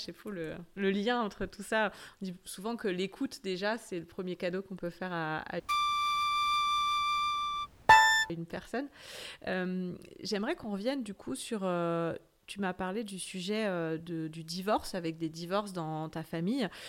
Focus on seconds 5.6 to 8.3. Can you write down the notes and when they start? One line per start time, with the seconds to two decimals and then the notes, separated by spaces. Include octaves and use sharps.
5.69 D6
7.89 A5 B5 A6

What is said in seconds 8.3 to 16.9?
une personne. Euh, j'aimerais qu'on revienne du coup sur. Euh, tu m'as parlé du sujet de, du divorce avec des divorces dans ta famille.